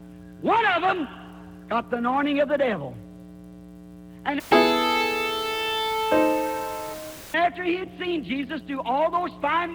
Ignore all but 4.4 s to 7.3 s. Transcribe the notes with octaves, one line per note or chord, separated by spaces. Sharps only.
B3 E4 G#4 A4
D#4 C5